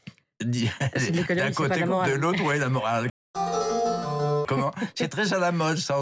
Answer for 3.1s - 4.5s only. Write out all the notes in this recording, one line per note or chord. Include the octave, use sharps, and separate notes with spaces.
F3 G4
A#4
C#4 A4
G#4
A#3
F3 A4
D3
D3